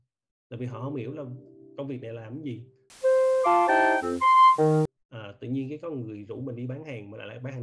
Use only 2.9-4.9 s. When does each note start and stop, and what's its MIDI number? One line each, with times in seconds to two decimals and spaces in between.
3.03 3.43 72
3.44 3.67 65
3.44 3.67 77
3.44 3.67 81
3.44 3.67 84
3.44 3.67 86
3.68 3.95 63
3.68 3.95 64
3.68 3.95 67
3.68 3.95 72
3.68 3.95 79
3.68 3.95 81
4.02 4.14 41
4.02 4.14 60
4.21 4.49 84
4.57 4.82 51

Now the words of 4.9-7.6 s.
À, tự nhiên cái có người rủ mình đi bán hàng mà lại bán hàng